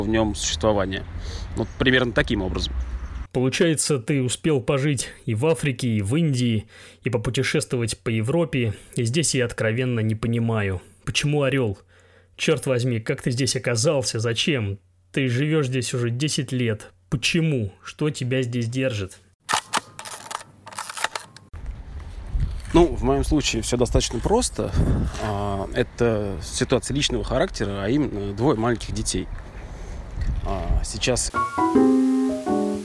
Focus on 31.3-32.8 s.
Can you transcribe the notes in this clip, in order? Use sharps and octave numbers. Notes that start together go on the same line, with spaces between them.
C#6 F6
E4 F#4 F#5 B5
C4 G4 G#4
D#5
G#3 D4 F#4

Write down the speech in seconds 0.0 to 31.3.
в нем существования. Вот примерно таким образом. Получается, ты успел пожить и в Африке, и в Индии, и попутешествовать по Европе, и здесь я откровенно не понимаю, почему орел– Черт возьми, как ты здесь оказался? Зачем? Ты живешь здесь уже 10 лет. Почему? Что тебя здесь держит? Ну, в моем случае все достаточно просто. А, это ситуация личного характера, а именно двое маленьких детей. А, сейчас